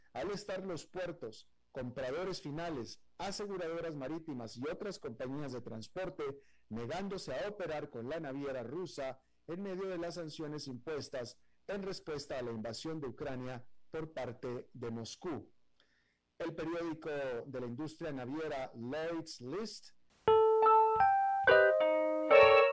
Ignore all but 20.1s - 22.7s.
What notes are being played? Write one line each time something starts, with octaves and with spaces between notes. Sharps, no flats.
A4
A5 E6
G5
G4 B4 C5 D#5 G6
D#4
A4 A#4 C#5 D5 G5 E6